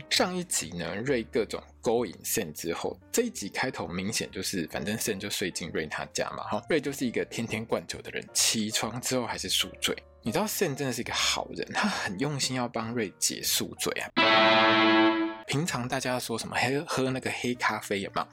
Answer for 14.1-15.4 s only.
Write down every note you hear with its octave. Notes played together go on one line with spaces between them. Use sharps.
E4 C#5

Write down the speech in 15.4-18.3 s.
平常大家说什么喝喝那个黑咖啡有没有？